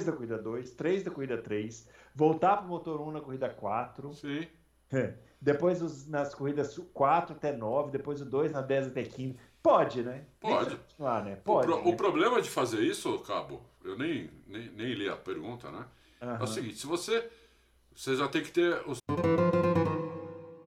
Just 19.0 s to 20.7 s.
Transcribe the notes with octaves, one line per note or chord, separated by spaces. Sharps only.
D3
F3
E3
F3
F3
F3
E3
D#3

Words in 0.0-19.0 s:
da corrida 2, 3 da corrida 3, voltar para o motor 1 na corrida 4. Sim. Depois os, nas corridas 4 até 9, depois o 2 na 10 até 15. Pode, né? Pode. Ah, né? Pode, o, pro, né? o, problema de fazer isso, Cabo, eu nem, nem, nem li a pergunta, né? Uhum. É o seguinte, se você. Você já tem que ter os